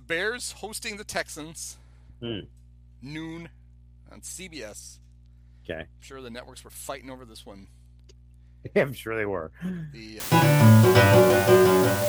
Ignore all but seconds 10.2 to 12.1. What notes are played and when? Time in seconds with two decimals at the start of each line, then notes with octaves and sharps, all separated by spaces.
10.32 E3
10.42 D3
10.60 A2
10.83 F#2
10.95 G2
11.13 F#2
11.30 G2
11.48 F#2
11.65 F#2
11.84 G2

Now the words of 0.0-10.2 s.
Bears hosting the Texans Hmm. noon on CBS. Okay. I'm sure the networks were fighting over this one. I'm sure they were. The